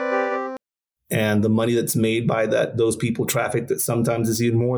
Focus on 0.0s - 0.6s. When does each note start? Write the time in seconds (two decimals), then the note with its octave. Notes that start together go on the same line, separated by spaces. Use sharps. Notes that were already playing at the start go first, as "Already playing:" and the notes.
Already playing: C4 B4 D5
0.11 G4
0.31 C4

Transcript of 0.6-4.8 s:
and the money that's made by that those people traffic that sometimes is even more